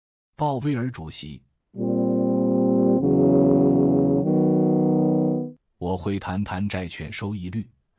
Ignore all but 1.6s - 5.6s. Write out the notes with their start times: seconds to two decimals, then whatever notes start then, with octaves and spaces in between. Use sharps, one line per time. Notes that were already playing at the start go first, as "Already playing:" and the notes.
1.75 A#2 G3 C4
2.99 E2 C#3 F#3
4.23 D#3 F#3 B3